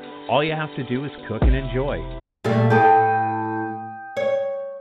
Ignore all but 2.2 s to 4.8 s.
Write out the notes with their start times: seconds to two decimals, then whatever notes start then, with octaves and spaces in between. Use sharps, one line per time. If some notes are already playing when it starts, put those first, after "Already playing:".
2.44 A#2 G3 A3
2.70 A2 A4 G5 D#6
4.17 C#5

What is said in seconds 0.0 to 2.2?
All you have to do is cook and enjoy.